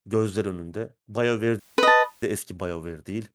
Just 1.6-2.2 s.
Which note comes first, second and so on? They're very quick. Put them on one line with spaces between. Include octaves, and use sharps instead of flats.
B4 D#5 A5